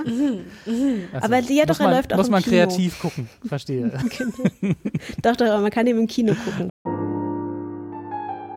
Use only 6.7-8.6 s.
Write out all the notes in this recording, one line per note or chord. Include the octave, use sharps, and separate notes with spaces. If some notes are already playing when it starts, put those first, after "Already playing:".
G#2 F3 A#3 D4 A#5
A5
G#5
G5